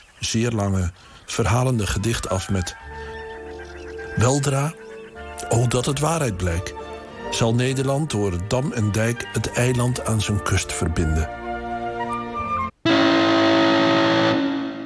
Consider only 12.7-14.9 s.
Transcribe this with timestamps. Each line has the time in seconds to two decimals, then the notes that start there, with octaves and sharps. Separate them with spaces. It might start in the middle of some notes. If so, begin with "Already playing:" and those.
12.86 C#4 E4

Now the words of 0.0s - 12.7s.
zeer lange, verhalende gedicht af met... Weldra, o dat het waarheid blijkt... zal Nederland door dam en dijk het eiland aan zijn kust verbinden.